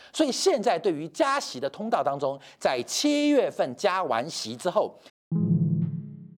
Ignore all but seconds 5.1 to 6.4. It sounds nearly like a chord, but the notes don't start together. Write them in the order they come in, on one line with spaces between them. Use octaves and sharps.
E3 G#3 A2 F3 D3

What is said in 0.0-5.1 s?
所以现在对于加息的通道当中，在七月份加完息之后，